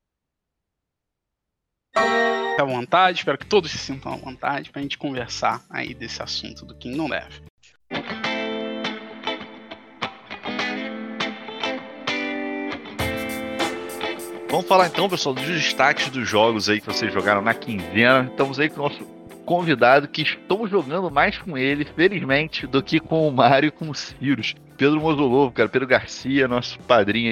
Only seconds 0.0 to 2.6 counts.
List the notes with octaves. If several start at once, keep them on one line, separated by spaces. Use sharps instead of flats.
A#3 G4 E5 G5 C#6 A#6